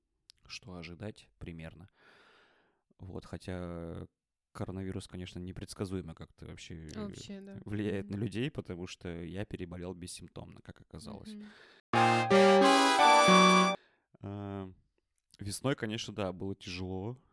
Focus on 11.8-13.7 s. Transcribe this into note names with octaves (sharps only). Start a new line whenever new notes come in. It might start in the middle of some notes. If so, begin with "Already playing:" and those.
A#2 D#4 F4 C5 G5 G#5 D#6
G3 A#3 G4 C#5
C#4 E4 G4 G#4 B4 C6
A#3 B3 D4 E4 F#5 A5 D6
F#3 C#6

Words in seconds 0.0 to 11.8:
что ожидать примерно. Вот, хотя коронавирус, конечно, непредсказуемо как-то вообще Вообще, да. влияет на Мгм. людей, потому что я переболел бессимптомно, как оказалось.